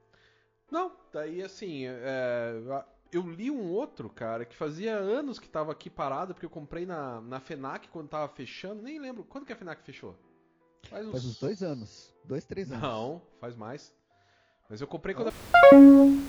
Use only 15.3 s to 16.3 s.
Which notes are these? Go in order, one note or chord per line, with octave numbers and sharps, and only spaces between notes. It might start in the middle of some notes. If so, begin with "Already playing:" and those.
F5
C#5
C#4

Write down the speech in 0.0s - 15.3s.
Não, daí assim, é, eu li um outro, cara, que fazia anos que tava aqui parado, porque eu comprei na, na FENAC quando tava fechando, nem lembro, quando que a FENAC fechou? Faz uns... faz uns dois anos. Dois, três anos. Não, faz mais. Mas eu comprei quando oh.